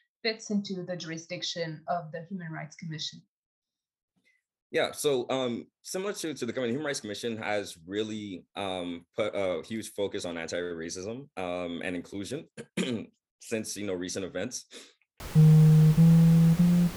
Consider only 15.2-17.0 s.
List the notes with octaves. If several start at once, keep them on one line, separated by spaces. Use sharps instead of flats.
D#3
E3
F3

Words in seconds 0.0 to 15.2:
fits into the jurisdiction of the Human Rights Commission? Yeah, so um, similar to, to the Human Rights Commission has really um, put a huge focus on anti-racism um, and inclusion since you know recent events.